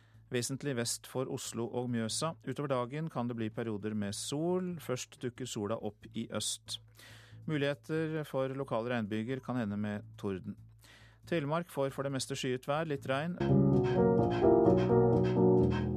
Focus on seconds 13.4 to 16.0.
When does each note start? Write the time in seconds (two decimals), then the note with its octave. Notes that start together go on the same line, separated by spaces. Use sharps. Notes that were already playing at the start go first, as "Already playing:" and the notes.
Already playing: C#2
13.49 C#3 G3
13.72 B2
13.95 F#3 A#3
14.18 A#1
14.42 A#2 A#3 E4 G4
14.66 B1
14.89 B2 A#3
15.12 B1
15.36 B2 F#3 A#3 D4
15.59 E1